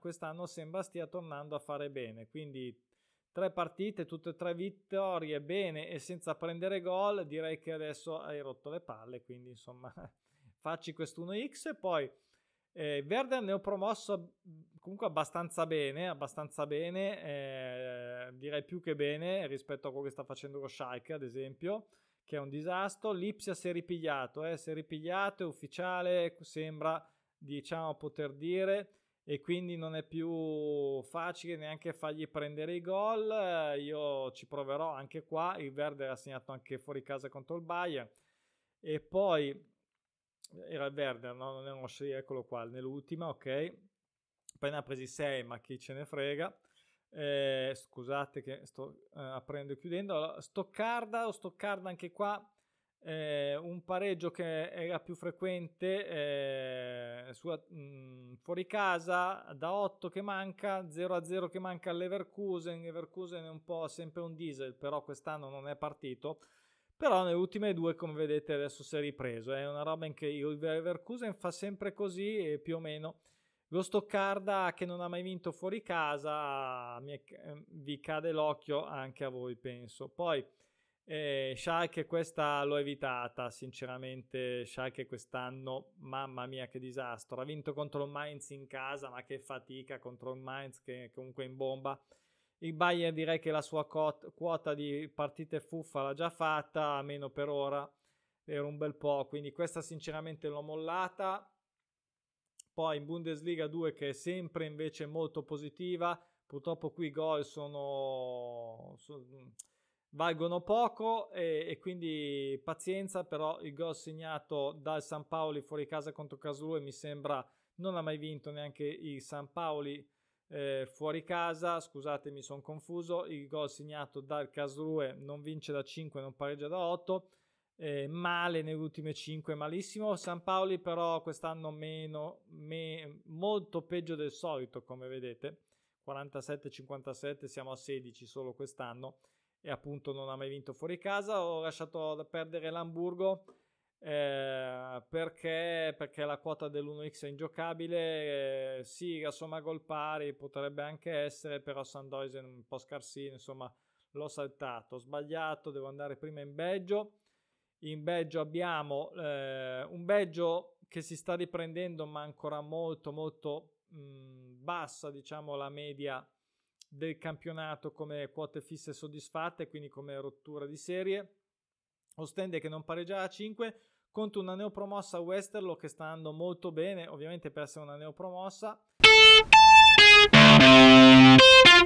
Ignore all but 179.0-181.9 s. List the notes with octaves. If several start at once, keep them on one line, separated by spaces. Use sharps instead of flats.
A4
A5
G#4
D2
C3
C5
F4